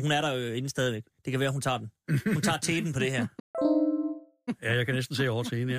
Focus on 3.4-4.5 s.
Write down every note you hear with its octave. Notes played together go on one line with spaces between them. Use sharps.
D4 D#4 C5 E5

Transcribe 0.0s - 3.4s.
hun er der jo inde stadigvæk. Det kan være, hun tager den. Hun tager teten på det her.